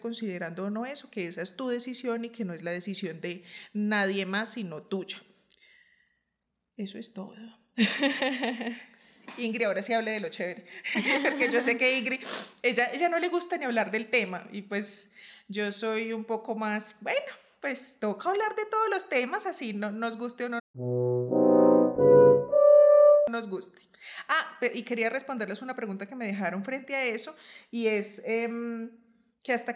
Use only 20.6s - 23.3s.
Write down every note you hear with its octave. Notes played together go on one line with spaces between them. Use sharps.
B2
C3 F#3 B3 C4 D#4
G1 C#3 B4
C#5 D5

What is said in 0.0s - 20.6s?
considerando o no eso, que esa es tu decisión y que no es la decisión de nadie más sino tuya. Eso es todo. Ingrid, ahora sí hable de lo chévere, porque yo sé que Ingrid, ella, ella no le gusta ni hablar del tema y pues yo soy un poco más, bueno, pues toca hablar de todos los temas, así no, nos guste o no